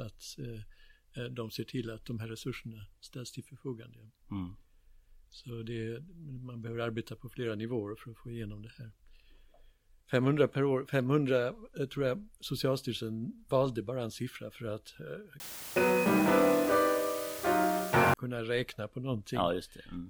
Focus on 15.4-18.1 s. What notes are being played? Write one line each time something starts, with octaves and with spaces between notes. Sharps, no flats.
F#3 B3 D#7
C2 D#3 G3
B3 C4 D4 E4 A#4
D#4 G4 B4 D5
F#3 D#4 F4 G4
F#1 F2 C3 F#3 A#3 D7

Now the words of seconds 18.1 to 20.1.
kunna räkna på någonting. Ja, just det. Mm.